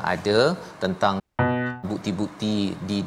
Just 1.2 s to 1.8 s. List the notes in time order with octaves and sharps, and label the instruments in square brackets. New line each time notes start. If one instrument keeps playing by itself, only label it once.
[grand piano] B2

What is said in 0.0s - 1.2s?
ada tentang